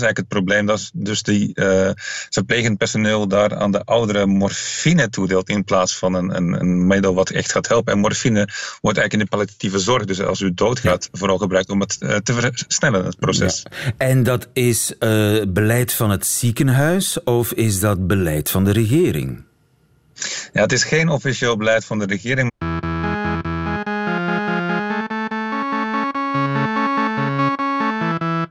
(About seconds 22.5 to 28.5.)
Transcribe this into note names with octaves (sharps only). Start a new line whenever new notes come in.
E2
E2
G#3
E2
E2
G#3
G#3
F3
G#3
F3
G#3
A3
A3
A3
C#4
A3
C#4
C#4
C#3
A3
C#4
A3
C#3
C#4
C#4
A3
E3
E3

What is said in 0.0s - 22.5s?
eigenlijk het probleem dat dus die uh, verplegend personeel daar aan de ouderen morfine toedeelt in plaats van een, een, een, middel wat echt gaat helpen. En morfine wordt eigenlijk in de palliatieve zorg, dus als u doodgaat, ja. vooral gebruikt om het uh, te versnellen, het proces. Ja. En dat is beleid van het ziekenhuis of is dat beleid van de regering? Ja, het is geen officieel beleid van de regering,